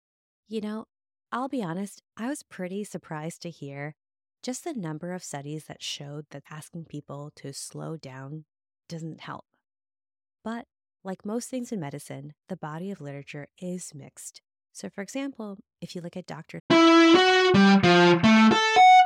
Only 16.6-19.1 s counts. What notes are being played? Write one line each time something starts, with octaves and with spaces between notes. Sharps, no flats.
E4
F#4
G3
F3
A3
A4
F#5